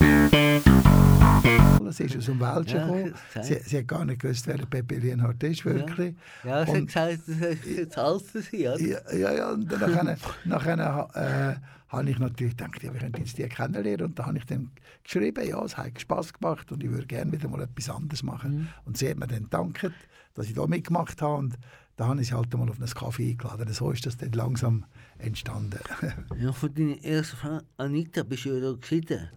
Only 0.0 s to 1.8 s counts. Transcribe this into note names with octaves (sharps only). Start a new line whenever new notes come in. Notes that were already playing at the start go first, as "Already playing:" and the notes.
D2
D3
C2
F#1
G1
A#2
F#1